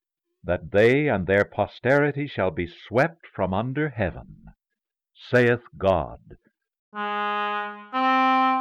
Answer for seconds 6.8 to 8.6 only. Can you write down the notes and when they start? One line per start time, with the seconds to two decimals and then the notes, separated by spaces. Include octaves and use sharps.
6.95 G#3
7.94 C4